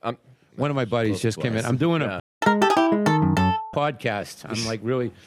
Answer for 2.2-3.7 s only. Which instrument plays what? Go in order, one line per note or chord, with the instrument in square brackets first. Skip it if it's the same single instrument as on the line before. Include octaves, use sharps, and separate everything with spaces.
[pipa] A4
[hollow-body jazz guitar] G#3 [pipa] A#4
[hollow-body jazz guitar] G4 [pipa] A4
[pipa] G#4
[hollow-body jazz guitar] E4 [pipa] G4
[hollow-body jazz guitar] G#3
[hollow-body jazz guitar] D#3 [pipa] A4
[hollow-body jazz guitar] F#2
[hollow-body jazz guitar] F#2 [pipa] A4